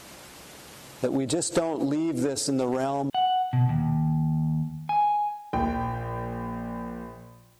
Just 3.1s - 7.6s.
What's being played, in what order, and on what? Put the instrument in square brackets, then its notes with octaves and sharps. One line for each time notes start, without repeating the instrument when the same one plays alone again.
[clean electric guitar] F#5
B2
D#2
G#5
[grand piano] A#1 G5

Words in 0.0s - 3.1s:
That we just don't leave this in the realm